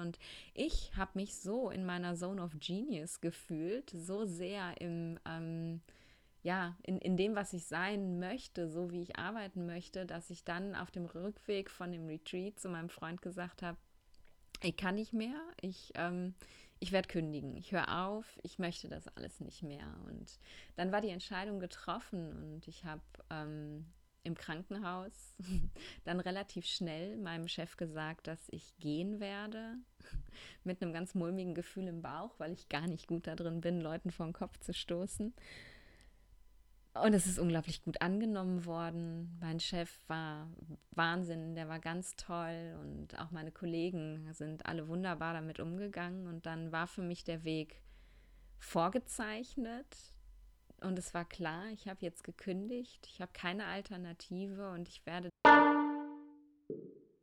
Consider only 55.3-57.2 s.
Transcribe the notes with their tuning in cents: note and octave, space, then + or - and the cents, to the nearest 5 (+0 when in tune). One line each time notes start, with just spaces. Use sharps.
D4 +0 A#4 +5 C#5 +30